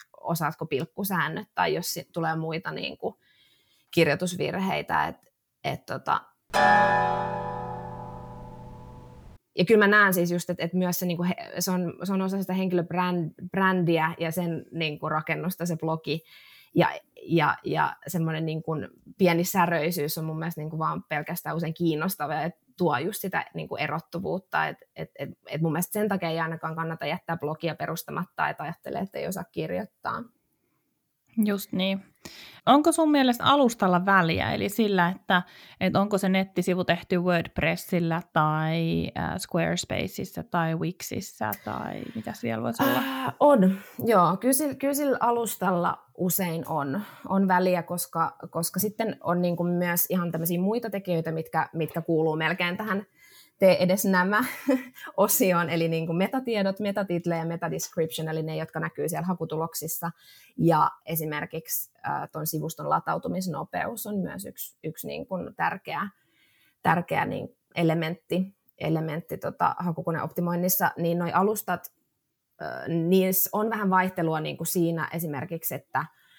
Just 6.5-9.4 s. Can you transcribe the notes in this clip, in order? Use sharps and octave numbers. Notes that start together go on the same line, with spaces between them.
F2 B2 G#3 D5 F#5 G#5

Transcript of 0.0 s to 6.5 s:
osaatko pilkkusäännöt tai jos tulee muita niin kuin kirjoitusvirheitä. Et, et tota,